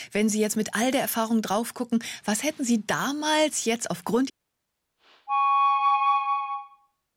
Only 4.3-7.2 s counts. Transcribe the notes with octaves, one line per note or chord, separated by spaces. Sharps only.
G#5 C#6